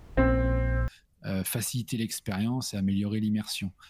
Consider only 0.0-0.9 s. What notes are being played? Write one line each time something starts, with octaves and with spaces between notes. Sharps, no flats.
A#1 C4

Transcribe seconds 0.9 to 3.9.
faciliter l'expérience et améliorer l'immersion